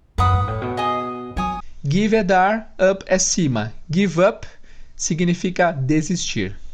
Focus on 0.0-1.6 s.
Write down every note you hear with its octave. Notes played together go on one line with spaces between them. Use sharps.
F#2 B4 F#5 B5 D#6
G#2
A2
B2
G#4 D#5 G#5 D#6
F#3 C#5 G#5 D#6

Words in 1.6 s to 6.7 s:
Give é dar, up é cima. Give up significa desistir.